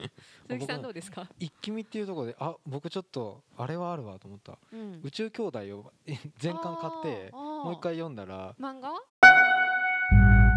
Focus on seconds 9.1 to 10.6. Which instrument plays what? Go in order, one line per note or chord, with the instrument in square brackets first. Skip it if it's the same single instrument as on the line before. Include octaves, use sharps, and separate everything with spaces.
[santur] F#5
[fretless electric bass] A1 G2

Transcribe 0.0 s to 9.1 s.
鈴木さんどうですか、一気見っていうところであ僕ちょっとあれはあるわと思った。うん。宇宙兄弟をえ 全巻買ってもう一回読んだら漫画？